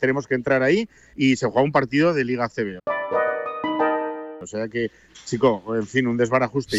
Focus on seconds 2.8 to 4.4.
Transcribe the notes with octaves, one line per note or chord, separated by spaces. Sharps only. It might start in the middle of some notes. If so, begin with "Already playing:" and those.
D5 E5 B5
A#4 B4 D5 D#5 F#5
D5
D#6
D#4 B5
A#4 D#5 G5 A5